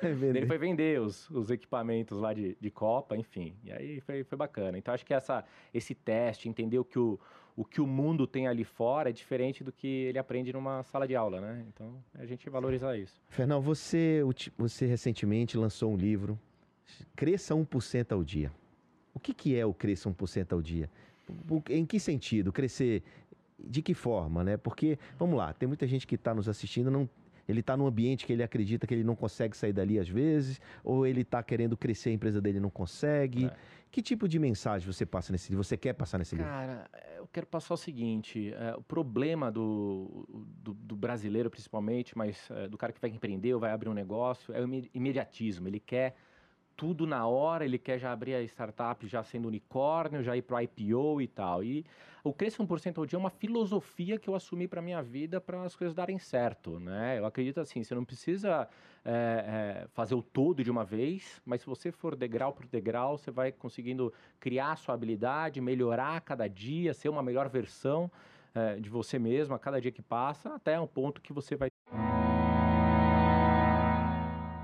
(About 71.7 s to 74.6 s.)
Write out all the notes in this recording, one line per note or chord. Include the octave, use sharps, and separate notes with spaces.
E2 A2 B3 D#4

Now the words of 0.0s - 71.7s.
Ele foi vender os, os equipamentos lá de, de Copa, enfim. E aí foi, foi bacana. Então, acho que essa, esse teste, entender o que o, o que o mundo tem ali fora é diferente do que ele aprende numa sala de aula, né? Então, a gente valorizar isso. Fernão, você, você recentemente lançou um livro, Cresça 1% ao dia. O que, que é o Cresça 1% ao dia? Em que sentido? Crescer de que forma, né? Porque, vamos lá, tem muita gente que está nos assistindo, não, ele está num ambiente que ele acredita que ele não consegue sair dali às vezes, ou ele está querendo crescer, a empresa dele não consegue. É. Que tipo de mensagem você passa nesse livro? Você quer passar nesse livro? Cara, eu quero passar o seguinte: é, o problema do, do, do brasileiro, principalmente, mas é, do cara que vai empreender ou vai abrir um negócio, é o ime- imediatismo. Ele quer tudo na hora, ele quer já abrir a startup já sendo unicórnio, já ir para o IPO e tal. E o Cresça 1% ao dia é uma filosofia que eu assumi para minha vida para as coisas darem certo, né? Eu acredito assim, você não precisa é, é, fazer o todo de uma vez, mas se você for degrau por degrau, você vai conseguindo criar a sua habilidade, melhorar cada dia, ser uma melhor versão é, de você mesmo a cada dia que passa, até um ponto que você vai